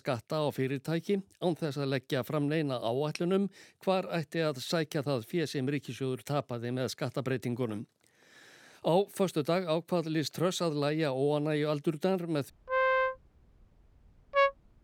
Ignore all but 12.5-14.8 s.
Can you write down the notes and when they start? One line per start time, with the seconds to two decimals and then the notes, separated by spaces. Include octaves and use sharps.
12.70 C5
14.36 C#5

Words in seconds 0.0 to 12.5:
skatta á fyrirtæki án þess að leggja fram neina áætlunum hvar ætti að sækja það fyrir sem ríkisjóður tapaði með skattabreitingunum. Á förstu dag ákvað Lís Tröss að læja óanæju aldurdanar með